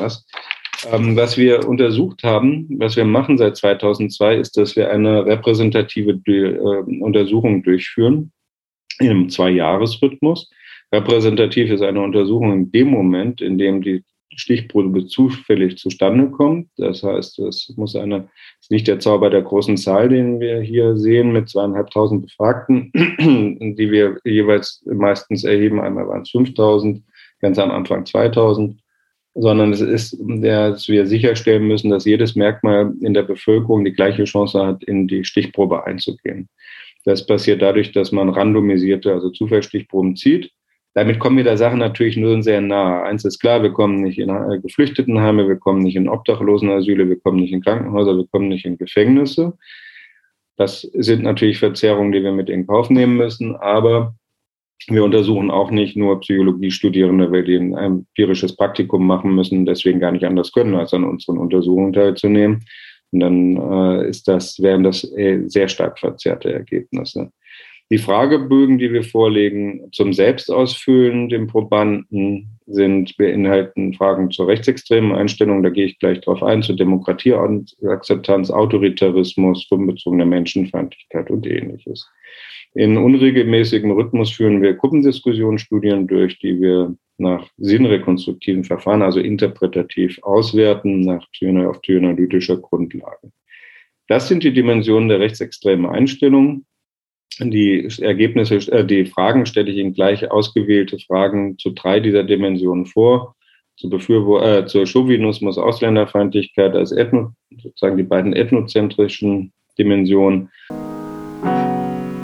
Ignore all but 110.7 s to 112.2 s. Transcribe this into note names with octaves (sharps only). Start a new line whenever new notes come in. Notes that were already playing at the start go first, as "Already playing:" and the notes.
Already playing: D#3 G#3 B3 D#4 G#4
C#3 F#3 B3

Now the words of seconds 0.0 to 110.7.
Was, ähm, was wir untersucht haben, was wir machen seit 2002, ist, dass wir eine repräsentative äh, Untersuchung durchführen im Zwei-Jahres-Rhythmus. Repräsentativ ist eine Untersuchung in dem Moment, in dem die Stichprobe zufällig zustande kommt. Das heißt, es muss eine, ist nicht der Zauber der großen Zahl, den wir hier sehen mit zweieinhalbtausend Befragten, die wir jeweils meistens erheben. Einmal waren es 5000, ganz am Anfang 2000, sondern es ist, dass wir sicherstellen müssen, dass jedes Merkmal in der Bevölkerung die gleiche Chance hat, in die Stichprobe einzugehen. Das passiert dadurch, dass man randomisierte, also Zufallsstichproben zieht. Damit kommen wir der Sache natürlich nur sehr nahe. Eins ist klar, wir kommen nicht in äh, Geflüchtetenheime, wir kommen nicht in Obdachlosenasyle, wir kommen nicht in Krankenhäuser, wir kommen nicht in Gefängnisse. Das sind natürlich Verzerrungen, die wir mit in Kauf nehmen müssen, aber wir untersuchen auch nicht nur Psychologiestudierende, weil die ein empirisches Praktikum machen müssen, deswegen gar nicht anders können, als an unseren Untersuchungen teilzunehmen, und dann äh, ist das, wären das äh, sehr stark verzerrte Ergebnisse. Die Fragebögen, die wir vorlegen zum Selbstausfüllen dem Probanden, sind beinhalten Fragen zur rechtsextremen Einstellung, da gehe ich gleich drauf ein, zur Demokratieakzeptanz, Autoritarismus, unbezogene Menschenfeindlichkeit und ähnliches. In unregelmäßigem Rhythmus führen wir Gruppendiskussionsstudien durch, die wir nach sinnrekonstruktiven Verfahren, also interpretativ auswerten, nach auf psychoanalytischer Grundlage. Das sind die Dimensionen der rechtsextremen Einstellung. Die Ergebnisse, äh, die Fragen stelle ich Ihnen gleich ausgewählte Fragen zu drei dieser Dimensionen vor. Zu Befürwor äh, zur Chauvinismus, Ausländerfeindlichkeit als Ethno, sozusagen die beiden ethnozentrischen Dimensionen